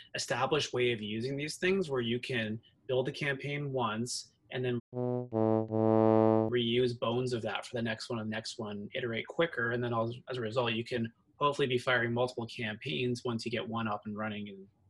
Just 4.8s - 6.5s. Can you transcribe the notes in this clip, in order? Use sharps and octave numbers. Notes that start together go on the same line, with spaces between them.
B2
A2
A2